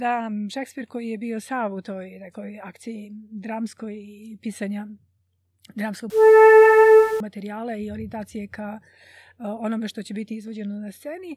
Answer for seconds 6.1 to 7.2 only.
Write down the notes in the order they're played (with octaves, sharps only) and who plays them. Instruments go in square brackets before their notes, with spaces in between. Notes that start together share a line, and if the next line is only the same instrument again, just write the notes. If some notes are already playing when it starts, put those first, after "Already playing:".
[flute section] A4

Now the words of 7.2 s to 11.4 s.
materijala i orijentacije ka uh, onome što će biti izvođeno na sceni,